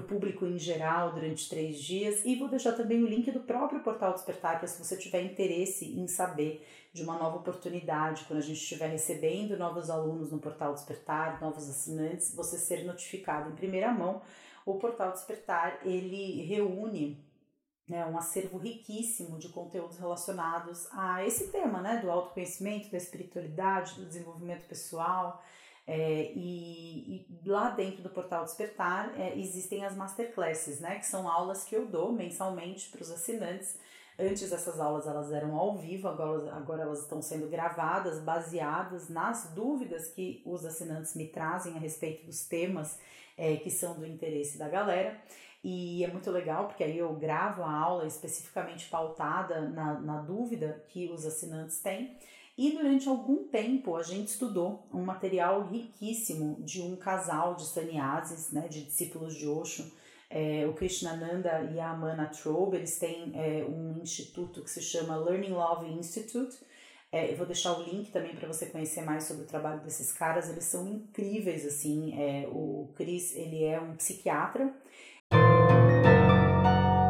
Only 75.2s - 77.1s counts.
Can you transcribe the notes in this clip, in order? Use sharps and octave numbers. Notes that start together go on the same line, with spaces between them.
D#1 A#2 E3 D5 C6
A#2 C#4
A#6
F#1 A3 A4 A#4 E5 A#5
D6
F#5 A#5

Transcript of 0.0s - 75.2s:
público em geral durante três dias e vou deixar também o link do próprio Portal Despertar para se você tiver interesse em saber de uma nova oportunidade, quando a gente estiver recebendo novos alunos no Portal Despertar, novos assinantes, você ser notificado em primeira mão. O Portal Despertar ele reúne né, um acervo riquíssimo de conteúdos relacionados a esse tema, né, do autoconhecimento, da espiritualidade, do desenvolvimento pessoal. É, e, e, lá dentro do portal Despertar é, existem as masterclasses, né, que são aulas que eu dou mensalmente para os assinantes. Antes essas aulas elas eram ao vivo, agora, agora elas estão sendo gravadas, baseadas nas dúvidas que os assinantes me trazem a respeito dos temas é, que são do interesse da galera. E é muito legal porque aí eu gravo a aula especificamente pautada na, na dúvida que os assinantes têm. E durante algum tempo a gente estudou um material riquíssimo de um casal de sannyasis, né, de discípulos de Osho, é, o Krishnananda e a Amana Trobe, eles têm é, um instituto que se chama Learning Love Institute. É, eu vou deixar o link também para você conhecer mais sobre o trabalho desses caras. Eles são incríveis, assim. É, o Chris, ele é um psiquiatra